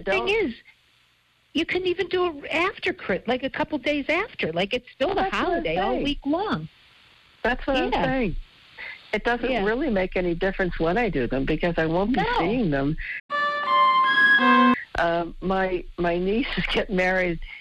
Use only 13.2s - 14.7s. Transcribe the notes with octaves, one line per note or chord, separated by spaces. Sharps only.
D5
C6
G#6
B3 C5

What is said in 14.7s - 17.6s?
Um, my my niece is getting married.